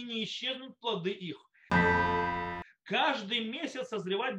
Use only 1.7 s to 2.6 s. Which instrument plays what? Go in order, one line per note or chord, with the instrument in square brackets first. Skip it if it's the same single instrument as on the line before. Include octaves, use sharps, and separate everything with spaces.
[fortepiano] F2 A4 [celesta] B5 G6 B6